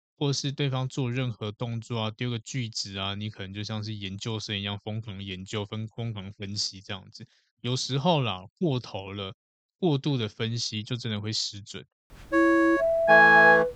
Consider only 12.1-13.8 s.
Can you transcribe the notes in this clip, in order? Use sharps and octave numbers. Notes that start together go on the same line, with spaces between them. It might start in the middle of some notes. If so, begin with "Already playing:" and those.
E4 C#5
E5
E3 A3 G#5
B4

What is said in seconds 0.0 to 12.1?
或是对方做任何动作啊，丢个句子啊，你可能就像是研究生一样疯狂研究、分疯狂分析这样子。有时候啦，过头了，过度的分析就真的会失准，